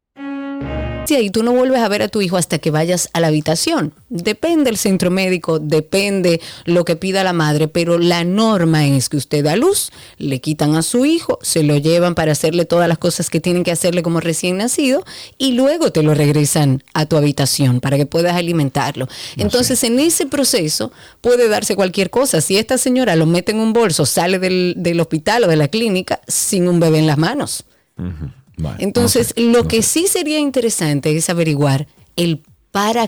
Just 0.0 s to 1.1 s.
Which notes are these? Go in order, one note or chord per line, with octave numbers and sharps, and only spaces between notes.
C#4
C#2 A#2 D#4